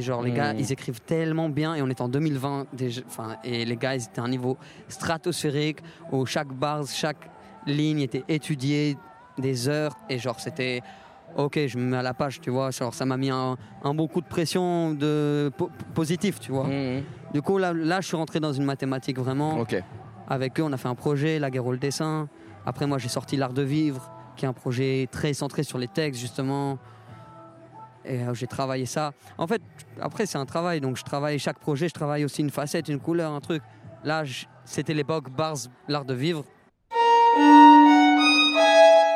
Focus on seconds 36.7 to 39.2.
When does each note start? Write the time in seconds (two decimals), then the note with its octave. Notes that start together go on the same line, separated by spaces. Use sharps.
36.93 A#4
37.35 D4 A#5
37.86 F#5
38.19 D#6
38.54 E5 G#5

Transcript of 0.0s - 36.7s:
Genre, les gars, ils écrivent tellement bien. Et on est en 2020. déjà- Enfin, et les gars, ils étaient à un niveau stratosphérique où chaque bar, chaque ligne était étudiée des heures. Et genre, c'était. Ok, je me mets à la page, tu vois. Genre, ça m'a mis un, un bon coup de pression de po- positif, tu vois. Du coup, là, là, je suis rentré dans une mathématique vraiment. Ok. Avec eux, on a fait un projet, La guerre au le dessin. Après, moi, j'ai sorti L'art de vivre, qui est un projet très centré sur les textes, justement. Et euh, j'ai travaillé ça. En fait, après, c'est un travail. Donc, je travaille chaque projet, je travaille aussi une facette, une couleur, un truc. Là, c'était l'époque Bars, L'art de vivre.